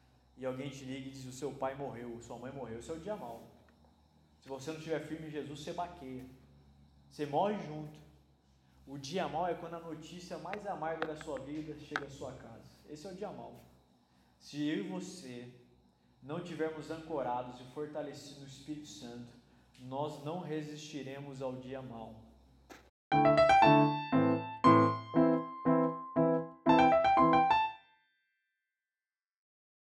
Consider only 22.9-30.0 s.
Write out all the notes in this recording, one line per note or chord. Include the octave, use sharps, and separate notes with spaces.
D3 A3 E4 G5
E5
E5
G5
D3 A3 E4 A5
A2 E3 C4
A2 E3 C4 C6
E3 C4 E4
E3 C4 E4
E3 C4 E4
E3 C4 E4 A5
G5
E5
G5
E3 C4 E4 C6
G5
A5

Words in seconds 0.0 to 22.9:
e alguém te liga e diz: O seu pai morreu, sua mãe morreu. Esse é o dia mal. Se você não estiver firme em Jesus, você baqueia. Você morre junto. O dia mal é quando a notícia mais amarga da sua vida chega à sua casa. Esse é o dia mal. Se eu e você não tivermos ancorados e fortalecidos no Espírito Santo, nós não resistiremos ao dia mal.